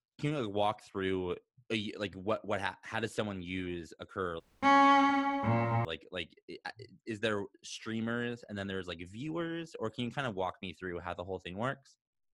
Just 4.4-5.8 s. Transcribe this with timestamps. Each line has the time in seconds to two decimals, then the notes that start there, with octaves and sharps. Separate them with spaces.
4.62 C#4
5.43 A#2